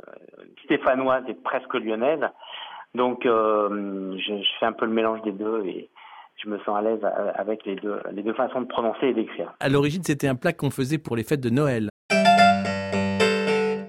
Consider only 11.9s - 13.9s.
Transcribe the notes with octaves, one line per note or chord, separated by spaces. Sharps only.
G3 E5 G5
F5 A5
G2 F5 A5
G2
G2
G2 A4 C5
D3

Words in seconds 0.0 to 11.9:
stéphanoise et presque lyonnaise. Donc je, je, fais un peu le mélange des deux et je me sens à l'aise avec les deux, les deux façons de prononcer et d'écrire. À l'origine, c'était un plat qu'on faisait pour les fêtes de Noël.